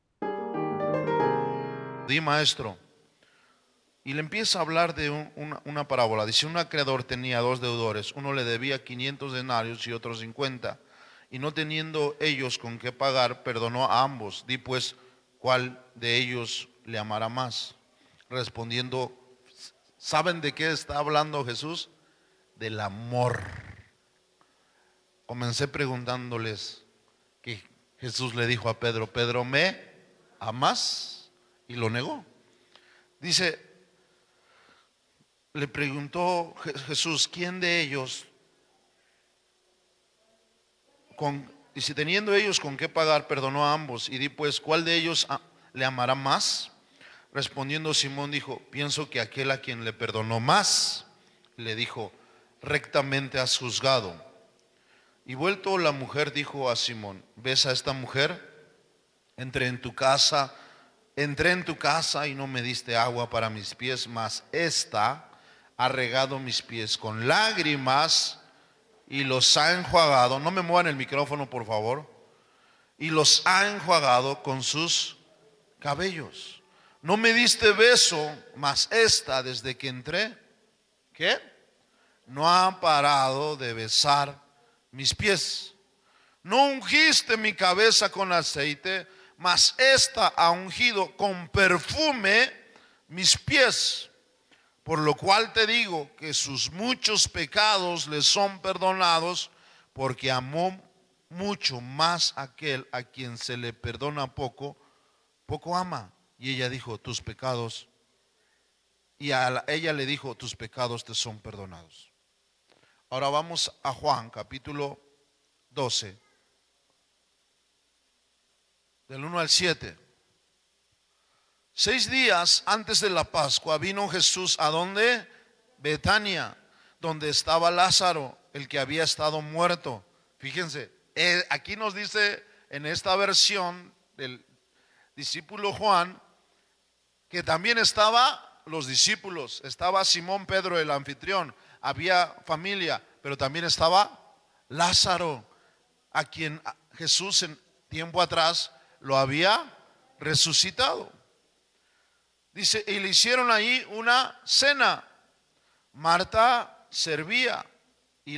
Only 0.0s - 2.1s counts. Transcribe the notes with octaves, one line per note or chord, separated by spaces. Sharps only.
G3 G#4
A#3
D#3 G4
G#2
D5
D#3
C5
G3 A#4
C3 G#4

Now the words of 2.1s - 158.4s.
di maestro. Y le empieza a hablar de una, una, parábola. Dice, un acreedor tenía dos deudores. Uno le debía 500 denarios y otro 50. Y no teniendo ellos con qué pagar, perdonó a ambos. Di pues, ¿cuál de ellos le amará más? Respondiendo, ¿saben de qué está hablando Jesús? Del amor. Comencé preguntándoles que Jesús le dijo a Pedro, Pedro, ¿me amas? Y lo negó. Dice, le preguntó Jesús, ¿quién de ellos, y si teniendo ellos con qué pagar, perdonó a ambos? Y di pues, ¿cuál de ellos le amará más? Respondiendo Simón dijo, pienso que aquel a quien le perdonó más, le dijo, rectamente has juzgado. Y vuelto la mujer dijo a Simón, ¿ves a esta mujer? Entré en tu casa, entré en tu casa y no me diste agua para mis pies, mas esta ha regado mis pies con lágrimas y los ha enjuagado. No me muevan el micrófono, por favor. Y los ha enjuagado con sus cabellos. No me diste beso, mas esta desde que entré, ¿qué? No ha parado de besar mis pies. No ungiste mi cabeza con aceite, mas esta ha ungido con perfume mis pies. Por lo cual te digo que sus muchos pecados le son perdonados, porque amó mucho más aquel a quien se le perdona poco, poco ama. Y ella dijo, tus pecados, y a ella le dijo, tus pecados te son perdonados. Ahora vamos a Juan capítulo 12, del 1 al 7. Seis días antes de la Pascua vino Jesús a donde? Betania, donde estaba Lázaro, el que había estado muerto. Fíjense, eh, aquí nos dice en esta versión del discípulo Juan que también estaba los discípulos, estaba Simón Pedro el anfitrión, había familia, pero también estaba Lázaro, a quien Jesús en tiempo atrás lo había resucitado. Dice, y le hicieron ahí una cena. Marta servía y